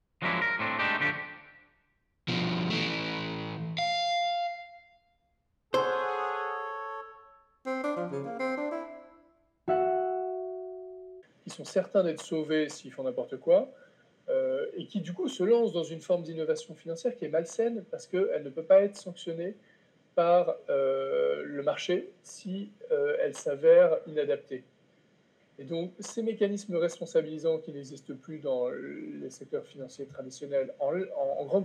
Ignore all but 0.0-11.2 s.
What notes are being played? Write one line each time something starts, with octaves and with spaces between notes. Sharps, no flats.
F3 F#3 G#3 A#3 D4 E4
A#4
A2 C4 D4
G#3 A3 D4 D#4 G4
D3 F3 D4 G4
B2 F3
E3 A3
F5
G#4 A4 C5 C#5 F#5
C4
D4
F3
C#3
A#3
C4
D4
E4
F#4 E5 F#5